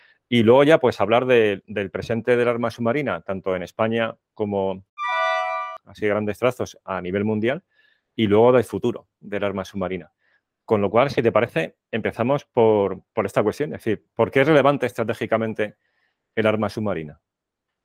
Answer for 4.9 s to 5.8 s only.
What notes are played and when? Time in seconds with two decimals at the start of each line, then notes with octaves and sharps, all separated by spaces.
4.98 D6
5.03 B5
5.08 F#5
5.12 E5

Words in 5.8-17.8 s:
así grandes trazos, a nivel mundial, y luego del futuro del arma submarina. Con lo cual, si te parece, empezamos por, por esta cuestión, es decir, ¿por qué es relevante estratégicamente el arma submarina?